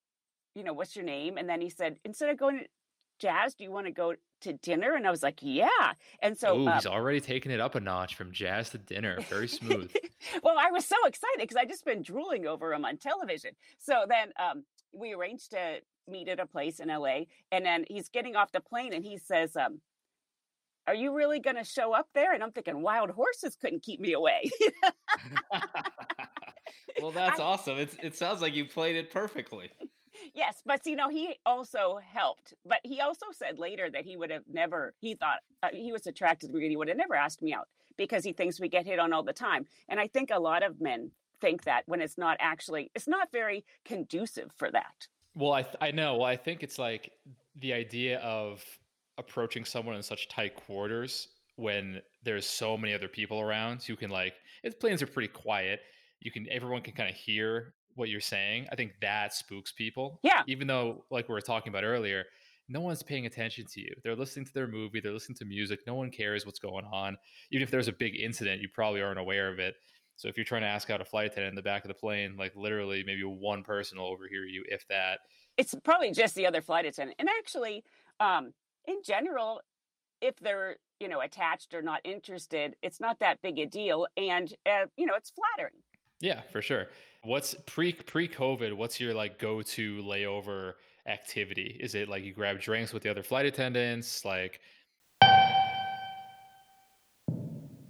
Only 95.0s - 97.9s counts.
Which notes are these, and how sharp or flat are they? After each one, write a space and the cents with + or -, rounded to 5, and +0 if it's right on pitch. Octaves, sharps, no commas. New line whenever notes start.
G5 -25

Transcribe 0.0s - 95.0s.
you know, what's your name? And then he said, instead of going to jazz, do you want to go to dinner? And I was like, yeah. And so, Ooh, uh, he's already taken it up a notch from jazz to dinner. Very smooth. well, I was so excited because I just been drooling over him on television. So then um, we arranged to meet at a place in LA, and then he's getting off the plane, and he says, um, "Are you really going to show up there?" And I'm thinking, wild horses couldn't keep me away. well, that's I- awesome. It's it sounds like you played it perfectly. Yes, but you know, he also helped. But he also said later that he would have never. He thought uh, he was attracted to me. and He would have never asked me out because he thinks we get hit on all the time. And I think a lot of men think that when it's not actually, it's not very conducive for that. Well, I I know. Well, I think it's like the idea of approaching someone in such tight quarters when there's so many other people around. You can like, its planes are pretty quiet. You can everyone can kind of hear what you're saying. I think that spooks people. Yeah. Even though, like we were talking about earlier, no one's paying attention to you. They're listening to their movie. They're listening to music. No one cares what's going on. Even if there's a big incident, you probably aren't aware of it. So if you're trying to ask out a flight attendant in the back of the plane, like literally maybe one person will overhear you, if that. it's probably just the other flight attendant. And actually, um, in general, if they're you know attached or not interested, it's not that big a deal, and uh, you know it's flattering. Yeah, for sure. What's pre pre COVID? What's your like go to layover activity? Is it like you grab drinks with the other flight attendants, like